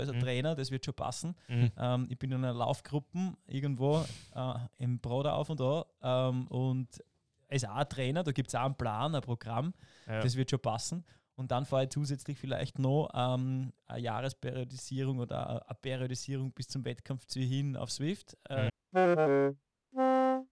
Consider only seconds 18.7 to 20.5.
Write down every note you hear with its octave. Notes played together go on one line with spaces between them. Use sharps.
F#3
F3
D#3
C#3
C4